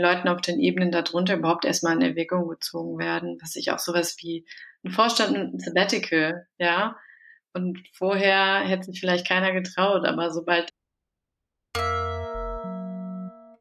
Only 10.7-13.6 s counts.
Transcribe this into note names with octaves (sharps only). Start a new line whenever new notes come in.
F2 A#3 E5
F1
F#3